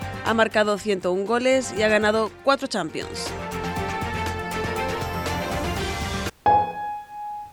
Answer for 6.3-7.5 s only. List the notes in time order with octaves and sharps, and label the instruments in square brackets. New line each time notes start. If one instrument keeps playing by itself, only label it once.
[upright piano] G#5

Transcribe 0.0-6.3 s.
ha marcado 101 goles y ha ganado 4 Champions.